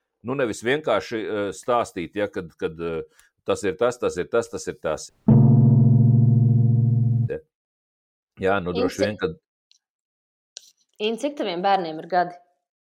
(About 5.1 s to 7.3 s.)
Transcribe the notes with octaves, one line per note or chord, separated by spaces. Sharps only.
A#2 C#3 A3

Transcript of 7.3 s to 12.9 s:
Ja? Jā, nu droši vien, kad. In, cik taviem bērniem ir gadi?